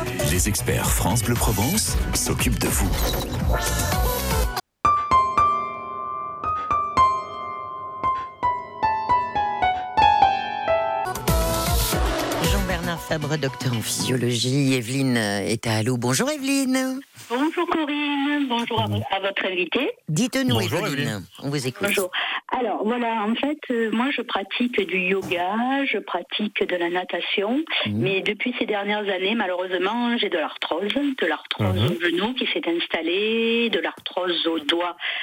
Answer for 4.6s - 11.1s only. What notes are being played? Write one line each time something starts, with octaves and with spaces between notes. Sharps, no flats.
D6
C6
D6
D#6
D6
C6
C6
B5
A5
B5
G#5
F#5
A5
G#5
G5
E5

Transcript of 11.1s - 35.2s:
Jean-Bernard Fabre, docteur en physiologie. Evelyne est à Allo. Bonjour Evelyne. Bonjour Corinne, bonjour à, vo- à votre invité. Dites-nous, Bonjour, Evelyne. Evelyne. On vous écoute. Bonjour. Alors voilà, en fait, euh, moi je pratique du yoga, je pratique de la natation, Mhm. mais depuis ces dernières années, malheureusement, j'ai de l'arthrose, de l'arthrose Mhm. au genou qui s'est installée, de l'arthrose au doigt,